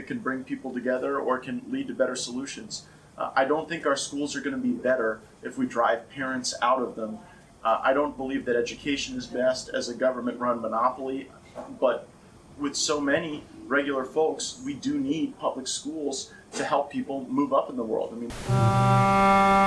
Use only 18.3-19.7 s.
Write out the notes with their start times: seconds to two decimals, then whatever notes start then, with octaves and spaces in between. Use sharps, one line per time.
18.48 B2 G3
18.59 A#2
18.68 B2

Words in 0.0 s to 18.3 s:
that can bring people together or can lead to better solutions. Uh, I don't think our schools are going to be better if we drive parents out of them. Uh, I don't believe that education is best as a government run monopoly, but with so many regular folks, we do need public schools to help people move up in the world. I mean,